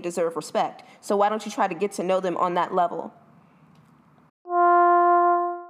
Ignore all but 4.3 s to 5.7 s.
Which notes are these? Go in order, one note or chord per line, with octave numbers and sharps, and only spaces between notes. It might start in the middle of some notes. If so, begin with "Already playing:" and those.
F4